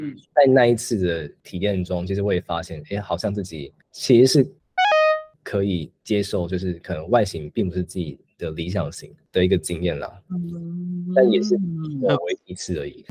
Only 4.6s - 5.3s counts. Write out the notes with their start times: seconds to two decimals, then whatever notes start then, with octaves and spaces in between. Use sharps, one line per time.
4.78 F#5
4.85 G#5
4.92 D#5